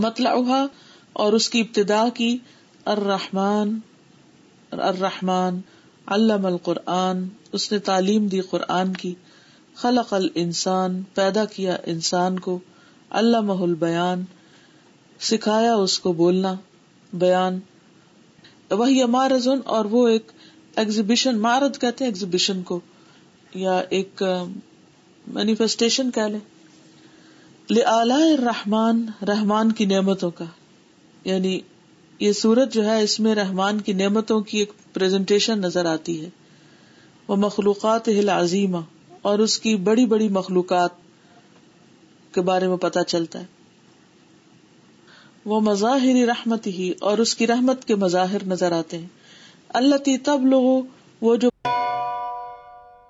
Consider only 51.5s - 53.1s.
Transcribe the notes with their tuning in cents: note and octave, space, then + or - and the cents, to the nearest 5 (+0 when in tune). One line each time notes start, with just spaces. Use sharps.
B4 -10 D5 +0 F#5 -45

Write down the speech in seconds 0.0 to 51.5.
مطلع اور اس کی ابتدا کی الرحمن الرحمن، علم القرآن، اس نے تعلیم دی قرآن کی۔ خلق الانسان، پیدا کیا انسان کو علامہ البیان، سکھایا اس کو بولنا، بیان۔ وہی مارزن اور وہ ایک ایگزیبیشن مارد کہتے ہیں ایگزیبیشن کو، یا ایک مینیفیسٹیشن کہہ لے رحمان رحمان کی نعمتوں کا۔ یعنی یہ سورت جو ہے، اس میں رحمان کی نعمتوں کی ایک پریزنٹیشن نظر آتی ہے۔ وہ مخلوقات ہل عظیمہ اور اس کی بڑی بڑی مخلوقات کے بارے میں پتا چلتا ہے۔ وہ مظاہر رحمت ہی اور اس کی رحمت کے مظاہر نظر آتے ہیں۔ اللہ تی تب لوگ وہ جو